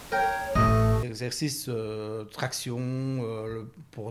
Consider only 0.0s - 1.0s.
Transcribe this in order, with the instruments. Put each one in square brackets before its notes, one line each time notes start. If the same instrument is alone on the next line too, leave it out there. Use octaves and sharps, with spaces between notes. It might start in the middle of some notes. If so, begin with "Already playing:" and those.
[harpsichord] A#4 G5 [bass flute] C#5
[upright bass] A1 [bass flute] A3 [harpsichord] D#5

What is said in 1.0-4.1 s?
exercices, euh, traction, euh, pour